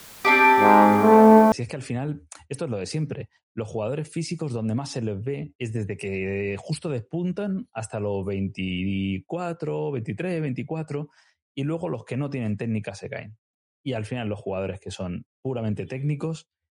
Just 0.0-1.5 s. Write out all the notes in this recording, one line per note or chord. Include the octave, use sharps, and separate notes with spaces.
C4 D4 G4
G#2
A3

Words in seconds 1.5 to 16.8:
Si es que al final, esto es lo de siempre, los jugadores físicos donde más se les ve es desde que justo despuntan hasta los 24, 23, 24 y luego los que no tienen técnica se caen. Y al final los jugadores que son puramente técnicos,